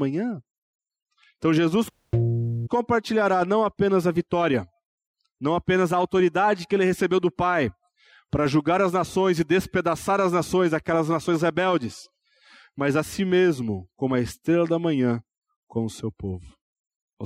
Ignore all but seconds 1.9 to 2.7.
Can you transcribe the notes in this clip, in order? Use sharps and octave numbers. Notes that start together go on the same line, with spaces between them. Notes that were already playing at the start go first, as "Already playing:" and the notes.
A#2